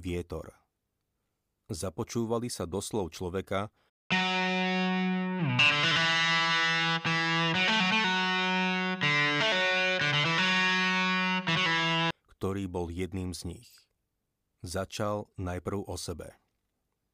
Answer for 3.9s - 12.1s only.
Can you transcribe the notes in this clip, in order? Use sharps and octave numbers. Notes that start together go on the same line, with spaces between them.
F#3
B2
D3
D3
E3
D3
E3
E3
F#3
A3
F#3
A3
F#3
D3
A3
F#3
D3
D3
E3
F#3
E3
F#3
E3